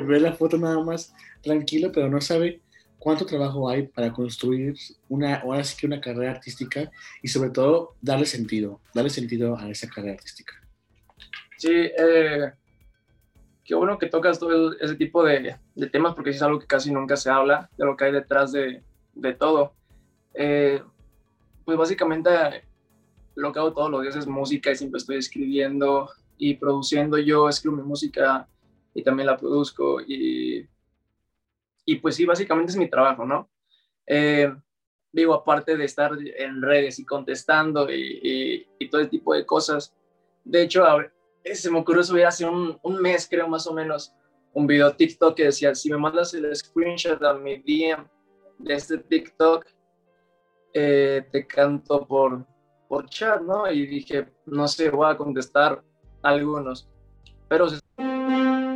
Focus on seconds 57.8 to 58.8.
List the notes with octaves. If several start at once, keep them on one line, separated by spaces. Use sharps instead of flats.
C4
C4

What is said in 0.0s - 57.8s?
ve la foto nada más tranquilo, pero no sabe cuánto trabajo hay para construir una, ahora sí que una carrera artística y sobre todo darle sentido, darle sentido a esa carrera artística. Sí, eh, qué bueno que tocas todo ese tipo de, temas porque es algo que casi nunca se habla, de lo que hay detrás de, de todo. Eh, pues básicamente lo que hago todos los días es música y siempre estoy escribiendo y produciendo. Yo escribo mi música y también la produzco y, y pues sí, básicamente es mi trabajo, ¿no? Eh, digo, aparte de estar en redes y contestando y, todo el tipo de cosas. De hecho, se me ocurrió subir hace un, un, mes, creo más o menos, un video TikTok que decía, si me mandas el screenshot a mi DM de este TikTok, eh, te canto por, por chat, ¿no? Y dije, no sé, voy a contestar algunos. Pero se